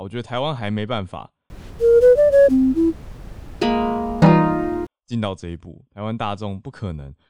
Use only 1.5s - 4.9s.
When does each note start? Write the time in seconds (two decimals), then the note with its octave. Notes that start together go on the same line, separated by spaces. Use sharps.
1.81 A#4
2.01 B4
2.17 D5
2.32 C#5
2.50 C4
2.75 E4
3.61 G#3 A#3 B5
4.22 E3 G3 D#4 F4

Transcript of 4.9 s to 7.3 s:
进到这一步，台湾大众不可能。